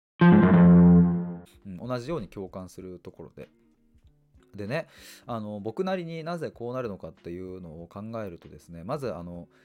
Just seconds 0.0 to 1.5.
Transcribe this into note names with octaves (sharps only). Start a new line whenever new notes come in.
F3
G#2
F#2
F2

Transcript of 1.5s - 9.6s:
うん、同じように共感するところで。でねあの僕なりになぜこうなるのかっていうのを考えるとですねまずあの